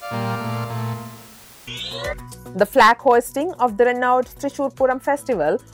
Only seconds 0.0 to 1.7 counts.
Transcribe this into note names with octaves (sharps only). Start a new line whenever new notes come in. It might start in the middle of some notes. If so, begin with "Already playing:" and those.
Already playing: D5 F5
A#2 G3 A#3
A#2 A3
A#2 A3